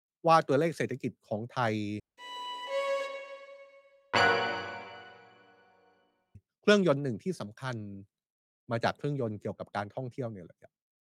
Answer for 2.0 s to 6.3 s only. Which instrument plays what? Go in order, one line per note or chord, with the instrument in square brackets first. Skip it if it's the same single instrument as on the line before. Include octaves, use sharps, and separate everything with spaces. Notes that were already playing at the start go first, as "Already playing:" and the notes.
[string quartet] B5
C#5
[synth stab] G2 A#2 F#3 F#6 D7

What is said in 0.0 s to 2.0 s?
ว่าตัวเลขเศรษฐกิจของไทย